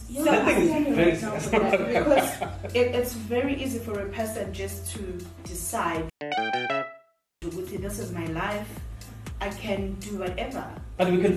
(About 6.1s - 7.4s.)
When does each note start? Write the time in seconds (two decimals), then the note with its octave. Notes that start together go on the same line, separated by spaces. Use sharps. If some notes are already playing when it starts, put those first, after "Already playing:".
6.21 D3
6.32 F#5
6.37 A2 G5
6.53 B2 G5
6.70 C#3 E5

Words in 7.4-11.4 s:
"Ukuthi, this is my life, I can do whatever. But we can